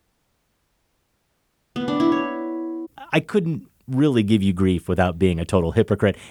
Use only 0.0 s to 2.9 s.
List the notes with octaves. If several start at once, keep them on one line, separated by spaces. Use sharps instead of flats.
B3
D4
E4
C#5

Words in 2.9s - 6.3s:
I couldn't really give you grief without being a total hypocrite.